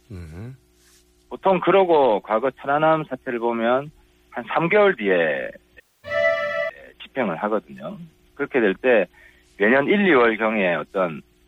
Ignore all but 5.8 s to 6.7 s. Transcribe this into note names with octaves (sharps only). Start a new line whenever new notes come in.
D5 E5